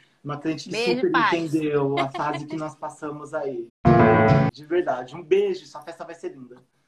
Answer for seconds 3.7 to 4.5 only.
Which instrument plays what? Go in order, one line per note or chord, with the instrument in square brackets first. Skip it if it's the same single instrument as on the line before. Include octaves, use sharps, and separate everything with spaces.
[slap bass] F2 C#3 E3 A3 [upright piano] A#2
[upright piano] A2
A2
[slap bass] C#3 E3 A3